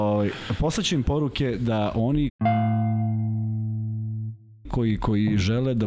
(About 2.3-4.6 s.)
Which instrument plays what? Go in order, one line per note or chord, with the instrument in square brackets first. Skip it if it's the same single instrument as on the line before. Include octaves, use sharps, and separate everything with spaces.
[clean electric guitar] A2 F5